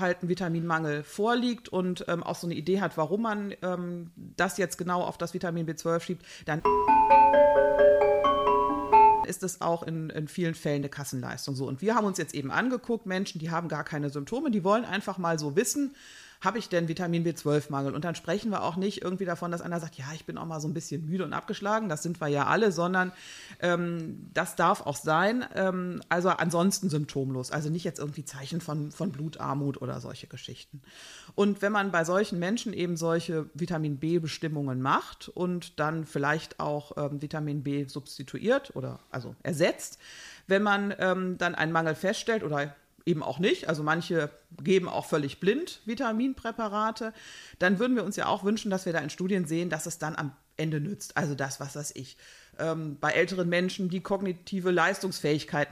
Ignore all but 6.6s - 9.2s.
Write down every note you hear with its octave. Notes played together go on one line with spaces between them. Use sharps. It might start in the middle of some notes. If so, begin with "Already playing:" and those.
G#4 B5
C#4 A5
C#5 A5
C#4 D5
G#4 C#5
G#4 D5
G#4 G#5
C#4 C#6
G#4 B5
D4
G#4 A5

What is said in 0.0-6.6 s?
halt ein Vitaminmangel vorliegt und ähm, auch so eine Idee hat, warum man ähm, das jetzt genau auf das Vitamin B12 schiebt, dann